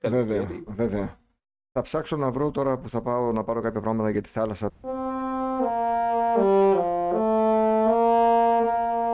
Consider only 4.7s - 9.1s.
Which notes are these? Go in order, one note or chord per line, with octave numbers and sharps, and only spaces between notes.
C4
A#3
G3
F3
A3
A#3
A#3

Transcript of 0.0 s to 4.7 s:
βέβαια, Δηλαδή, βέβαια. Θα ψάξω να βρω τώρα που θα πάω να πάρω κάποια πράγματα για τη θάλασσα